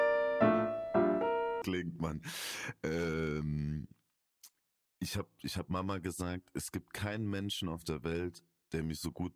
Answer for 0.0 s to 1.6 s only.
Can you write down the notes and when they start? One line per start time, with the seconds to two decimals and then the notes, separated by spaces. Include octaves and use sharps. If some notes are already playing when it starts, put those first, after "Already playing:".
Already playing: A#4 D5
0.41 A#1 A2 F3 A3 E5
0.94 A#1 A#2 G3 D4 F4 E5
1.21 A#4